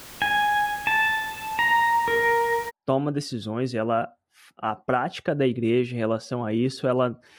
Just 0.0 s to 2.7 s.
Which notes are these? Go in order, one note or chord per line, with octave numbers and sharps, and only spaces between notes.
G#5
A5
A#5
A#4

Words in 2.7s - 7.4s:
toma decisões, ela a prática da igreja em relação a isso, ela